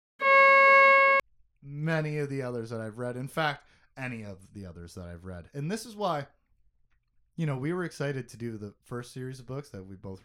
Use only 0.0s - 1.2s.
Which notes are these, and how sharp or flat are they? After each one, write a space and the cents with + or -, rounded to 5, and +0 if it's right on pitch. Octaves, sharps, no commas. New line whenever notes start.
C#5 -25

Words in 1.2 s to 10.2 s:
many of the others that I've read. In fact, any of the others that I've read. And this is why, you know, we were excited to do the first series of books that we both